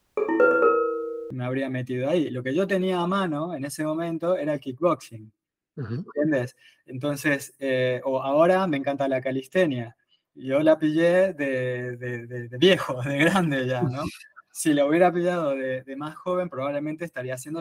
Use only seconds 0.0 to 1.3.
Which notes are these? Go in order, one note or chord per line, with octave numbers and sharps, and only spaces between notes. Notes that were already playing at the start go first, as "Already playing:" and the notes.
A4
E4
B4
B4
A#4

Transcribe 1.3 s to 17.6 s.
me habría metido ahí. Lo que yo tenía a mano en ese momento era el kickboxing, ¿entiendes? Entonces, eh, o ahora me encanta la calistenia. Yo la pillé de, de, viejo, de grande ya, ¿no? Si la hubiera pillado de, más joven, probablemente estaría haciendo